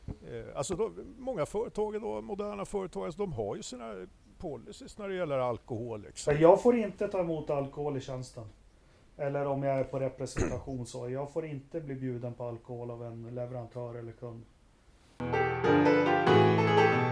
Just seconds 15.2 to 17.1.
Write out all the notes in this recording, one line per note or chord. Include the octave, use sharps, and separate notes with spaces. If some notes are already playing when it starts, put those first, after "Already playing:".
Already playing: E2 B2
G4 A4
G2 D3 F3 G#4 A#4
A4 B4
F4 G4
A2 E3 F#4 G#4
A4
G#4
G4 A4
B2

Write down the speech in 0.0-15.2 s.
alltså då, många företag då, moderna företag, alltså, de har ju sina policies när det gäller alkohol. Liksom. Jag får inte ta emot alkohol i tjänsten. Eller om jag är på representation så. Jag får inte bli bjuden på alkohol av en leverantör eller kund.